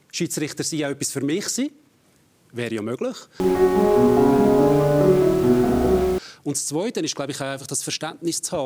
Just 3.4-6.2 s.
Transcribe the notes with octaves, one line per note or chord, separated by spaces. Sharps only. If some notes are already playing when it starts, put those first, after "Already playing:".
Already playing: F#3 C#4
F#4
G#3
B2
C#3
G#3
D3
D4
F#3
E4
B2
C#2
F#3